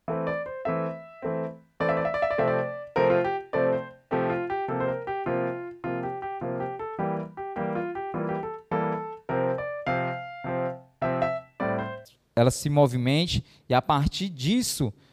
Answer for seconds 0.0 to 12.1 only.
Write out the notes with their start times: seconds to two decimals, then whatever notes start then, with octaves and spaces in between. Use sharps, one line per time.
0.08 E3 A3 C4 E5
0.27 D5
0.46 C5
0.65 E3 A3 C4 E5
1.22 E3 A3 C4
1.80 E3 A3 C4 D5
1.89 E5
1.97 D5
2.05 E5
2.14 D5
2.22 E5
2.31 D5
2.38 C3 F3 A3 C4 E5
2.47 D5
2.96 C3 F3 A3 C4 A#4
3.10 F4
3.24 G4
3.53 C3 F3 A3 C4 D5
3.73 C5
4.11 C3 F3 A3 C4 G4
4.30 F4
4.50 G4
4.68 C3 F3 A#3 A4
4.80 C5
4.88 A#4
5.07 G4
5.26 C3 F3 A#3 F4
5.84 C3 F3 A#3 F4
6.03 G4
6.22 G4
6.41 C3 F3 A#3 F4
6.60 G4
6.79 A4
6.99 E3 G3 A#3 G4
7.37 G4
7.56 E3 G3 A#3 G4
7.75 F4
7.95 G4
8.14 E3 G3 A#3 F4
8.29 G4
8.43 A4
8.71 E3 G3 A#3 A4
9.29 C3 F3 C4 A#4
9.58 D5
9.86 C3 F3 C4 F5
10.44 C3 F3 C4
11.02 C3 F3 C4 E5
11.22 E5
11.60 A2 G3 C4 D5
11.79 C5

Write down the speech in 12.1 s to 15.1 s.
ela se movimente. E a partir disso,